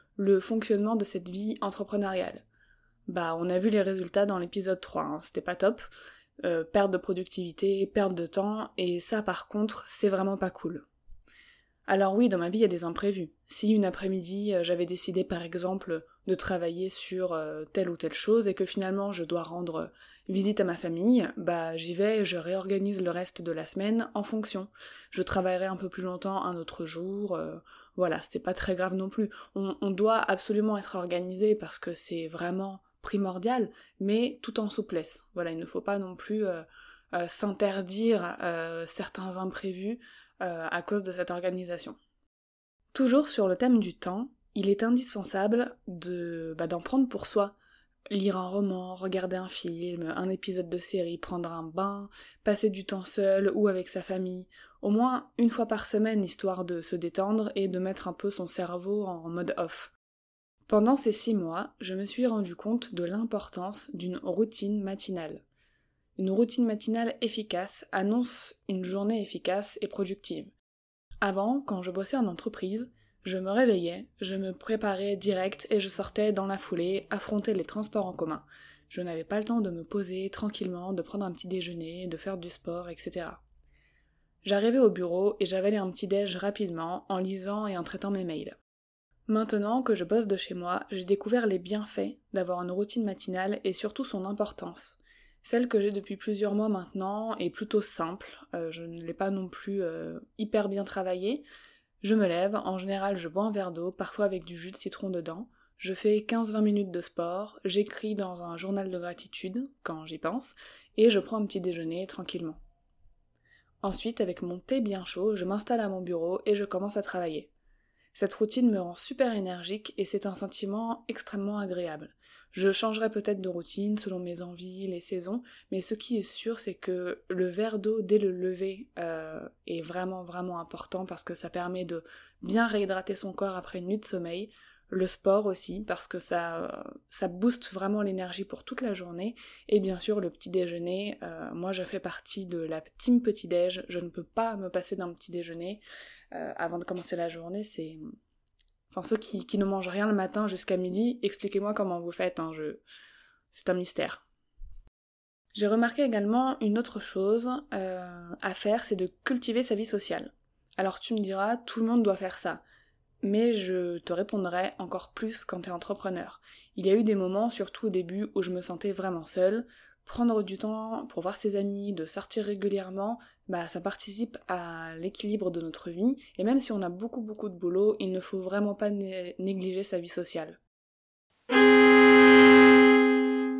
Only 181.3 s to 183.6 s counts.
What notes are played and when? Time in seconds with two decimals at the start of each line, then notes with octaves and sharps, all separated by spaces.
181.50 C4 G#4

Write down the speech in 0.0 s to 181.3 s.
le fonctionnement de cette vie entrepreneuriale. Bah, on a vu les résultats dans l'épisode 3, hein. c'était pas top. Euh, perte de productivité, perte de temps, et ça par contre, c'est vraiment pas cool. Alors oui, dans ma vie, il y a des imprévus. Si une après-midi, euh, j'avais décidé par exemple de travailler sur euh, telle ou telle chose et que finalement je dois rendre visite à ma famille, bah j'y vais et je réorganise le reste de la semaine en fonction. Je travaillerai un peu plus longtemps un autre jour, voilà, c'est pas très grave non plus. on doit absolument être organisé parce que c'est vraiment primordial, mais tout en souplesse. Voilà, il ne faut pas non plus euh, euh, s'interdire euh, certains imprévus à cause de cette organisation. Toujours sur le thème du temps, il est indispensable de bah, d'en prendre pour soi. Lire un roman, regarder un film, un épisode de série, prendre un bain, passer du temps seul ou avec sa famille, au moins une fois par semaine histoire de se détendre et de mettre un peu son cerveau en mode off. Pendant ces six mois, je me suis rendu compte de l'importance d'une routine matinale. Une routine matinale efficace annonce une journée efficace et productive. Avant, quand je bossais en entreprise, je me réveillais, je me préparais direct et je sortais dans la foulée, affronter les transports en commun. Je n'avais pas le temps de me poser tranquillement, de prendre un petit déjeuner, de faire du sport, etc. J'arrivais au bureau et j'avalais un petit déj rapidement en lisant et en traitant mes mails. Maintenant que je bosse de chez moi, j'ai découvert les bienfaits d'avoir une routine matinale et surtout son importance. Celle que j'ai depuis plusieurs mois maintenant est plutôt simple, euh, je ne l'ai pas non plus euh, hyper bien travaillée. Je me lève, en général je bois un verre d'eau, parfois avec du jus de citron dedans, je fais 15-20 minutes de sport, j'écris dans un journal de gratitude, quand j'y pense, et je prends un petit déjeuner tranquillement. Ensuite, avec mon thé bien chaud, je m'installe à mon bureau et je commence à travailler. Cette routine me rend super énergique et c'est un sentiment extrêmement agréable. Je changerai peut-être de routine selon mes envies, les saisons, mais ce qui est sûr, c'est que le verre d'eau dès le lever euh, est vraiment vraiment important parce que ça permet de bien réhydrater son corps après une nuit de sommeil. Le sport aussi parce que ça ça booste vraiment l'énergie pour toute la journée et bien sûr le petit déjeuner. Euh, moi, je fais partie de la team petit déj. Je ne peux pas me passer d'un petit déjeuner euh, avant de commencer la journée. C'est Enfin, ceux qui, ne mangent rien le matin jusqu'à midi, expliquez-moi comment vous faites, hein, je... c'est un mystère. J'ai remarqué également une autre chose euh, à faire, c'est de cultiver sa vie sociale. Alors tu me diras, tout le monde doit faire ça. Mais je te répondrai encore plus quand t'es entrepreneur. Il y a eu des moments, surtout au début, où je me sentais vraiment seule, prendre du temps pour voir ses amis, de sortir régulièrement, bah ça participe à l'équilibre de notre vie, et même si on a beaucoup beaucoup de boulot, il ne faut vraiment pas négliger sa vie sociale.